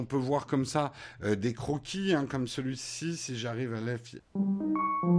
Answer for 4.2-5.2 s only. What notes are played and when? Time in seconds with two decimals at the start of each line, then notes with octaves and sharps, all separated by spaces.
4.35 G3
4.60 D#4
4.76 C#6
5.03 F3